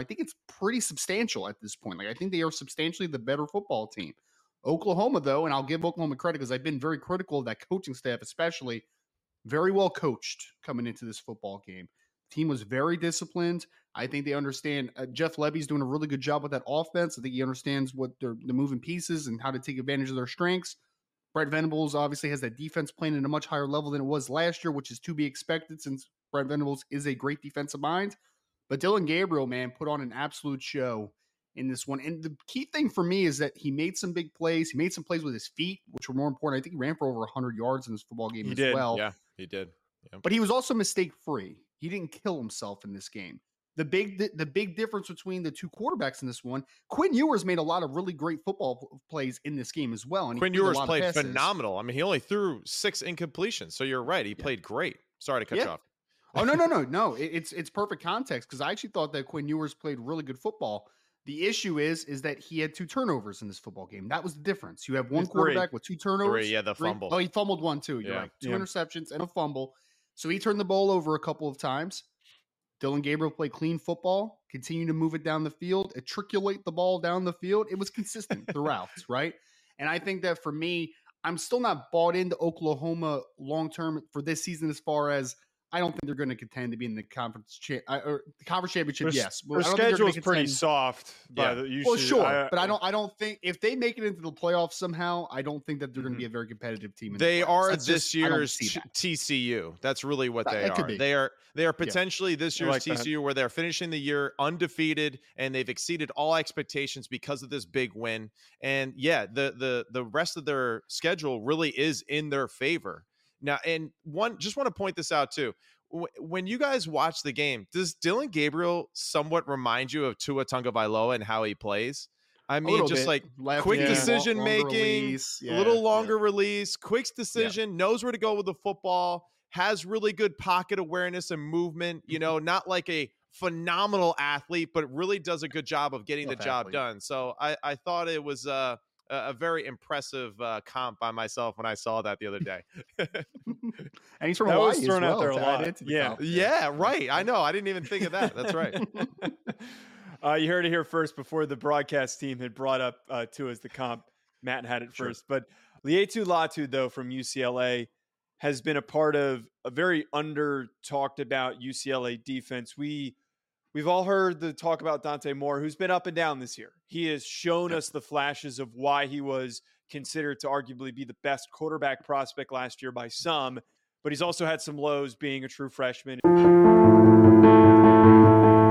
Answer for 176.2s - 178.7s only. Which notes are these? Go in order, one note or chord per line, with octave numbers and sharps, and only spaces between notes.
F3
F3
A3
A2
A2
A2
A3
A2
A3
A2
A2
A3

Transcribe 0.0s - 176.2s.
I think it's pretty substantial at this point. Like, I think they are substantially the better football team. Oklahoma, though, and I'll give Oklahoma credit because I've been very critical of that coaching staff, especially very well coached coming into this football game. team was very disciplined. I think they understand. Uh, Jeff Lebby's doing a really good job with that offense. I think he understands what they're the moving pieces and how to take advantage of their strengths. Brent Venables obviously has that defense playing at a much higher level than it was last year, which is to be expected since Brent Venables is a great defensive mind. But Dillon Gabriel, man, put on an absolute show in this one. And the key thing for me is that he made some big plays. He made some plays with his feet, which were more important. I think he ran for over 100 yards in this football game he as did. well. Yeah, he did. Yeah. But he was also mistake free. He didn't kill himself in this game. The big the, the, big difference between the two quarterbacks in this one, Quinn Ewers made a lot of really great football plays in this game as well. And Quinn Ewers played phenomenal. I mean, he only threw six incompletions, so you're right. He yeah. played great. Sorry to cut yeah. you off. Oh no no no no! It, it's it's perfect context because I actually thought that Quinn Ewers played really good football. The issue is, is that he had two turnovers in this football game. That was the difference. You have one quarterback with two turnovers. Three, yeah, the fumble. Oh, he fumbled one too. You're yeah. right. Two yeah. interceptions and a fumble. So he turned the ball over a couple of times. Dillon Gabriel played clean football, continued to move it down the field, matriculate the ball down the field. It was consistent throughout, right? And I think that for me, I'm still not bought into Oklahoma long term for this season as far as– I don't think they're going to contend to be in the conference cha- uh, or the conference championship. Their, yes, their schedule is pretty soft. Yeah. The, well, sure, I, but I don't. I don't think if they make it into the playoffs somehow, I don't think that they're going to be mm-hmm. a very competitive team. they the are this just, year's that. TCU. That's really what they that, are. They are. They are potentially yeah. this year's like TCU, that. where they're finishing the year undefeated and they've exceeded all expectations because of this big win. And yeah, the the the rest of their schedule really is in their favor. Now, and one, just want to point this out too. When you guys watch the game, does Dillon Gabriel somewhat remind you of Tua Tagovailoa and how he plays? I mean, just bit. like Left, quick yeah. decision making, yeah, a little longer yeah. release, quick decision, knows where to go with the football, has really good pocket awareness and movement. You know, not like a phenomenal athlete, but really does a good job of getting the job athlete. done. So I, I thought it was uh, a, very impressive uh, comp by myself when I saw that the other day. and he's from that Hawaii was thrown well, out there a lot. Yeah, yeah, right. I know. I didn't even think of that. That's right. uh, you heard it here first before the broadcast team had brought up uh, Tua as the comp. Matt had it sure. first, but Laiatu Latu though from UCLA has been a part of a very under talked about UCLA defense. We We've all heard the talk about Dante Moore, who's been up and down this year. He has shown us the flashes of why he was considered to arguably be the best quarterback prospect last year by some, but he's also had some lows being a true freshman.